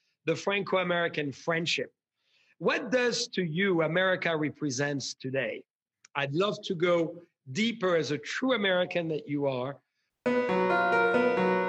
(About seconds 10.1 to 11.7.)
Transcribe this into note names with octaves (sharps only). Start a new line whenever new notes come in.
B3
F#3
F4
A#4
B3
F#3